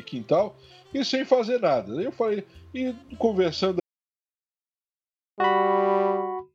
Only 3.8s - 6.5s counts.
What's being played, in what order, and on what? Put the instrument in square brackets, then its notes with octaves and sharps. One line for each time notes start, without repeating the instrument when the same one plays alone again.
[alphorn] G3 [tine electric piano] F#4 B5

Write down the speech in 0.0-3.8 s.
Quintal e sem fazer nada. Aí eu falei, e conversando